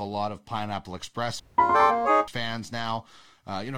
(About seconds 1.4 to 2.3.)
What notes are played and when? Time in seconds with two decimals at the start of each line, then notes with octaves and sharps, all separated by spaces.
1.58 F4 B5
1.69 C6
1.74 A4 D5 G5
1.80 C6
1.89 A#3
2.05 D#4 G#4 C#5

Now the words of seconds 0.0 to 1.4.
a lot of Pineapple Express